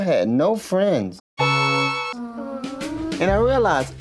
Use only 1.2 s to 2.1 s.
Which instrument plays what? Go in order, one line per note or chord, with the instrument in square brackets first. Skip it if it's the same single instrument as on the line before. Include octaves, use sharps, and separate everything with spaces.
[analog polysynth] C#3 [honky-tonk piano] B4 A5 A#5 [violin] C#6 E6